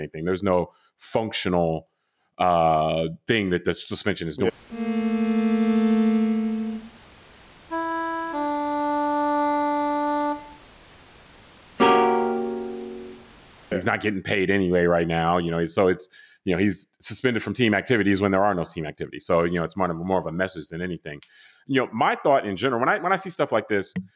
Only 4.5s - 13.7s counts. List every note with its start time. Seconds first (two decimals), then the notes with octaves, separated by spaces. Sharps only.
4.73 A3 A#3
7.71 E4
8.33 D4
11.80 A#3 C#4 F#4 G4 A#4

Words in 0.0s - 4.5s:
anything. There's no functional uh, thing that the suspension is doing.